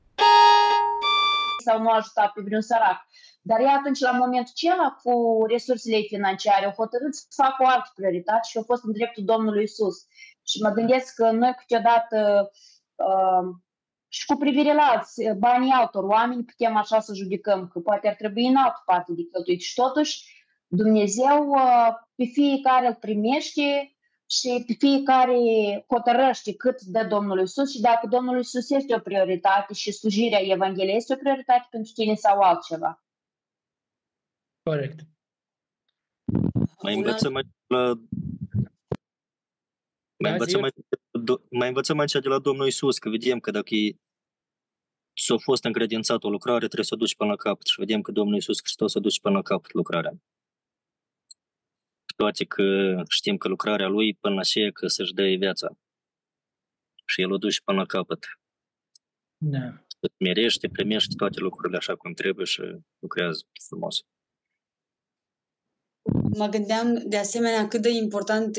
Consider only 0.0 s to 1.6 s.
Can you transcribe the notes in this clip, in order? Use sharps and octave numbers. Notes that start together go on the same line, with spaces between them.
G#4 A#5
D6